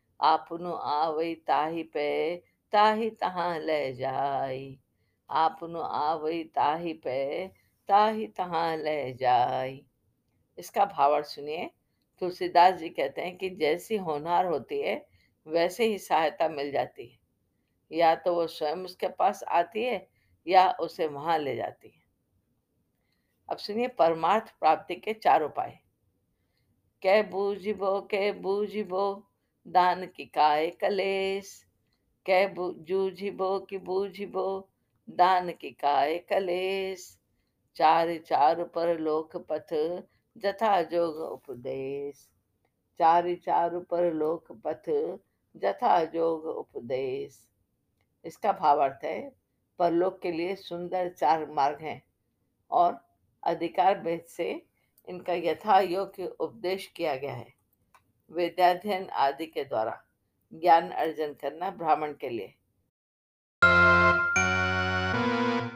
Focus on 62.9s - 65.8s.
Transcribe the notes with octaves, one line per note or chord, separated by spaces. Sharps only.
F2 C5 E5 F6
F#2 F#5 D7
A#2 B3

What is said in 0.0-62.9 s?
आपनु आवई ताही पे, ताही तहाँ ले जाई। आपनो आवई ताही पे, ताही तहाँ ले जाई। इसका भावार्थ सुनिए। तुलसीदास जी कहते हैं कि जैसी होनहार होती है, वैसे ही सहायता मिल जाती है। या तो वो स्वयं उसके पास आती है, या उसे वहाँ ले जाती है। अब सुनिए परमार्थ प्राप्ति के चार उपाय। कै बूझिबो कै बूझिबो दान की काय कलेस कै जूझिबो कि बूझिबो? दान की काय कलेस चार चार पर लोक पथ जथा जोग उपदेश। चार चार पर लोक पथ जथा जोग उपदेश। इसका भावार्थ है, परलोक के लिए सुंदर चार मार्ग हैं और अधिकार भेद से इनका यथा योग्य उपदेश किया गया है। विद्याध्ययन आदि के द्वारा ज्ञान अर्जन करना ब्राह्मण के लिए,